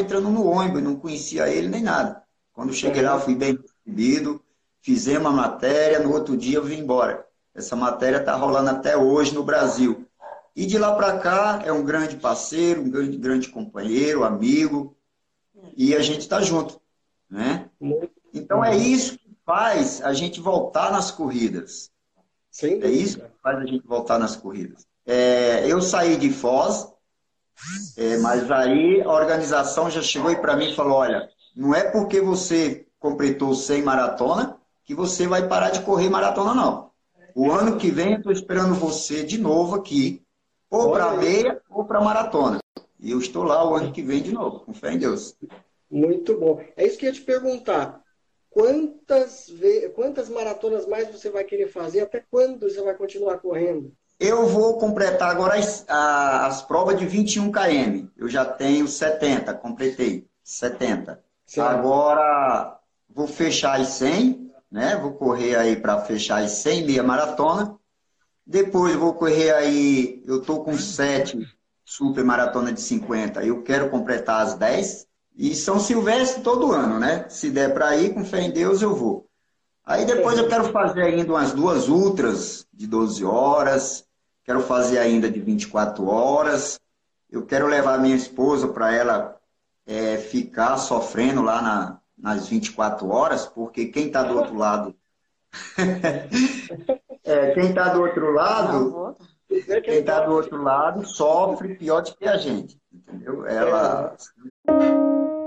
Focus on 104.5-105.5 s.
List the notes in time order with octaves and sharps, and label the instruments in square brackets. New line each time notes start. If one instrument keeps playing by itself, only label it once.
[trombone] C#4 [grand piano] D#4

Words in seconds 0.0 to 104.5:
entrando no ônibus, não conhecia ele nem nada. Quando cheguei lá, fui bem recebido, fizemos a matéria, no outro dia eu vim embora. Essa matéria está rolando até hoje no Brasil. E de lá para cá é um grande parceiro, um grande, grande companheiro, amigo, e a gente está junto. Né? Então é isso que faz a gente voltar nas corridas. Sem é isso que faz a gente voltar nas corridas. É, eu saí de Foz, é, mas aí a organização já chegou e para mim falou: olha, não é porque você completou 100 maratona que você vai parar de correr maratona, não. O ano que vem eu estou esperando você de novo aqui, ou para meia ou para maratona. E eu estou lá o ano que vem de novo, com fé em Deus. Muito bom. É isso que eu ia te perguntar. Quantas, ve... Quantas maratonas mais você vai querer fazer? Até quando você vai continuar correndo? Eu vou completar agora as, as provas de 21 km. Eu já tenho 70, completei 70. Certo. Agora vou fechar as 100, né? Vou correr aí para fechar as 100 meia maratona. Depois vou correr aí, eu tô com 7 super maratona de 50. Eu quero completar as 10. E São Silvestre todo ano, né? Se der para ir, com fé em Deus, eu vou. Aí depois eu quero fazer ainda umas duas ultras de 12 horas, quero fazer ainda de 24 horas. Eu quero levar minha esposa para ela é, ficar sofrendo lá na, nas 24 horas, porque quem está do outro lado. é, quem está do outro lado. Quem está do outro lado sofre pior do que a gente. Entendeu? Ela